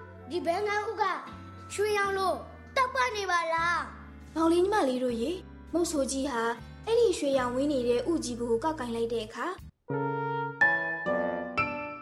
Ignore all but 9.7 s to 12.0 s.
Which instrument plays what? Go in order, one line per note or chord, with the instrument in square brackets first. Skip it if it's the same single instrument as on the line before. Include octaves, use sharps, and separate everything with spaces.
[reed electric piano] C#3 A4 [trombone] A#4
[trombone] E3 [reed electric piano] C#5 B5 [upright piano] G#5 [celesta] A6
[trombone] F2 [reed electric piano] F#3 B3 [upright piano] D5
[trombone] D4 [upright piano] E6 D7 E7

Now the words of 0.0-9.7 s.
ဒီဘယ်ငန်းဥကရွှေရောင်လို့တပ်ပနေပါလားမောင်လေးညီမလေးတို့ရေမို့ဆိုကြီးဟာအဲ့ဒီရွှေရောင်ဝင်းနေတဲ့ဥကြီးကိုကောက်ကင်လိုက်တဲ့အခါ